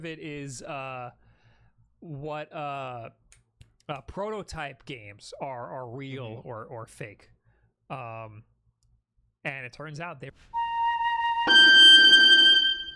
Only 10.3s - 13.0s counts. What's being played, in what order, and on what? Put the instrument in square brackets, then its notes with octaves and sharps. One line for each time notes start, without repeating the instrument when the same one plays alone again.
[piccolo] A#5
[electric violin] G6 [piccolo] G7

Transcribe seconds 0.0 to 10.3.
it is uh, what uh, uh, prototype games are are real or or fake. Um, and it turns out they